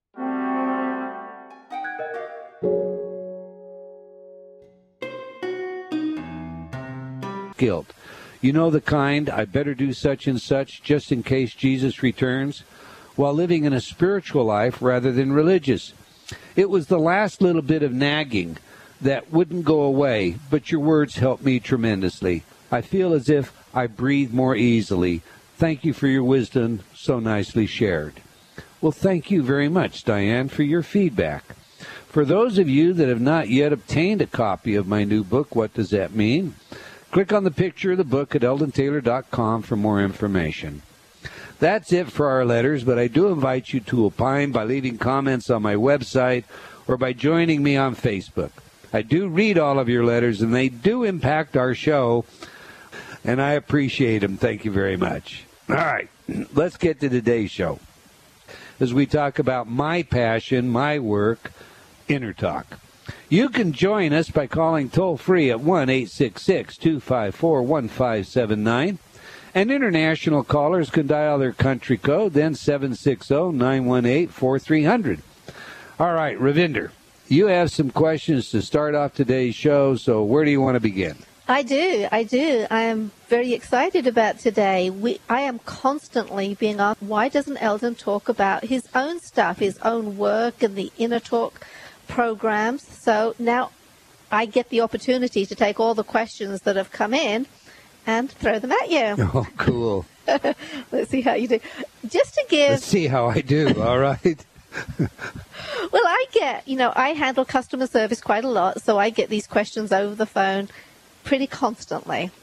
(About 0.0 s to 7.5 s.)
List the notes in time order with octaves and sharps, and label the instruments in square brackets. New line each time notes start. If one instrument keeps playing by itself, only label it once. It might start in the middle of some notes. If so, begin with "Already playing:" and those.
[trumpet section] G3 A3 F#4 [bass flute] C4
[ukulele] G#5
D#4 F#5 G5
[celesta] F#6 G#6
A#4 D#5
[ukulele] F#4 G4 F5
[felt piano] F#3 G#4 C#5
[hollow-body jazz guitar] C5
F#4
D#4
E2
C3
G3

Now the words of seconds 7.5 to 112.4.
guilt. You know the kind, I better do such and such just in case Jesus returns while living in a spiritual life rather than religious. It was the last little bit of nagging that wouldn't go away, but your words helped me tremendously. I feel as if I breathe more easily. Thank you for your wisdom, so nicely shared. Well, thank you very much, Diane, for your feedback. For those of you that have not yet obtained a copy of my new book, What Does That Mean? Click on the picture of the book at eldontaylor.com for more information. That's it for our letters, but I do invite you to opine by leaving comments on my website or by joining me on Facebook. I do read all of your letters, and they do impact our show, and I appreciate them. Thank you very much. All right, let's get to today's show as we talk about my passion, my work, Inner Talk. You can join us by calling toll free at 1 866 254 1579. And international callers can dial their country code, then 760 918 4300. All right, Ravinder, you have some questions to start off today's show, so where do you want to begin? I do, I do. I am very excited about today. We, I am constantly being asked, why doesn't Eldon talk about his own stuff, his own work, and the Inner Talk programs? So now I get the opportunity to take all the questions that have come in and throw them at you. Oh, cool. Let's see how you do. Just to give. Let's see how I do, all right? well, I get, you know, I handle customer service quite a lot, so I get these questions over the phone pretty constantly.